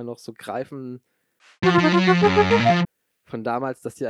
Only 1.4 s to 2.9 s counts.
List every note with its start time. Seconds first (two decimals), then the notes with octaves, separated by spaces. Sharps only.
1.63 F3 F#4
1.74 F4
1.78 F3 D#4
1.92 F#3 F4
2.07 F3 F#4
2.21 F#2 G#4
2.36 G#4
2.50 G#2 A#4
2.60 A#2 F5
2.69 F3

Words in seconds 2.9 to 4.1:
von damals, dass dir